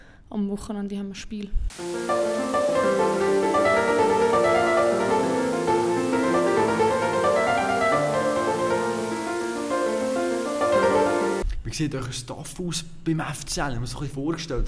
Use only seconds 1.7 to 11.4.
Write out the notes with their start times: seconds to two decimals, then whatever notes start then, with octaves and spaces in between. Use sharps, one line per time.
1.78 F3
1.94 A#3
2.09 F4 D5
2.23 A3
2.38 C4
2.54 C4 D5
2.68 E3
2.75 C5
2.84 G3
2.99 F4 A4
3.14 G3
3.20 G4
3.28 D4
3.43 E4 A4
3.54 D5
3.58 G3
3.65 E5
3.73 A#3 A#4
3.88 D4 A#4
3.99 A4
4.03 G3
4.10 A4
4.17 A#3 A#4
4.33 F3 D5
4.44 E5
4.47 A#3
4.55 F5
4.62 F4 E5
4.77 A#2 D5
4.92 G3
5.00 A#4
5.08 C4 A4
5.23 E3
5.38 A#3
5.53 F4
5.67 A#2 A4
5.83 F3
5.97 C4
6.12 E4 A#4
6.23 C5
6.28 F3
6.34 D5
6.42 A#3 G4
6.56 A2 A4
6.68 A#4
6.72 E3
6.79 A4
6.86 A#3 C5
7.02 F4 A#4
7.13 C5
7.17 G3
7.24 D5
7.32 A#3 E5
7.47 C3 F5
7.58 G5
7.61 G3
7.69 F5
7.76 A#3 E5
7.91 D3 D5
8.07 A3
8.14 C5
8.21 D4
8.36 A#2 C5
8.47 A4
8.51 F3
8.59 C5
8.66 A3 A#4
8.81 A#2
8.96 A3
9.11 E4
9.27 F4
9.41 A#3
9.55 D4
9.70 F4 C5
9.86 A3
10.01 C4
10.16 F4
10.31 A#3
10.46 D4
10.61 F4 D5
10.72 C5
10.75 G3
10.83 A#4
10.90 D4 A4
11.06 F4
11.21 G3